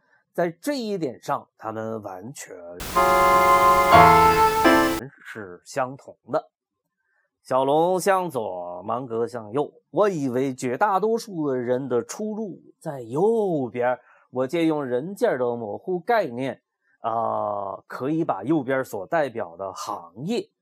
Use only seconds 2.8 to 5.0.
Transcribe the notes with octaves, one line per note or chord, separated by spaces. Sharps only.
F#3 F4 G#4 C6
E2 A4 F5 C#6
C4 E4 D5 C6